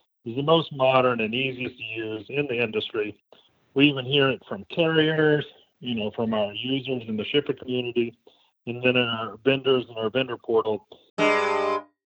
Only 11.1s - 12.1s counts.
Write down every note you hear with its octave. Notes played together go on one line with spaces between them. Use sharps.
G2 G#3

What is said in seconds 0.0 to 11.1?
is the most modern and easiest to use in the industry. We even hear it from carriers, you know, from our users in the shipper community, and then in our vendors and our vendor portal